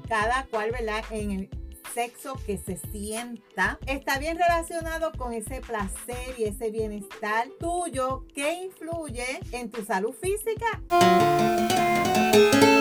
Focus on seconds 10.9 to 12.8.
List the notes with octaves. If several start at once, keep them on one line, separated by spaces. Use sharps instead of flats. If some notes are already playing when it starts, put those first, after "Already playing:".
Already playing: F4
F#3
D3
A3
A3
F#4
D3 F4
F2
F#4
A3
A3 G#4
C#4
A4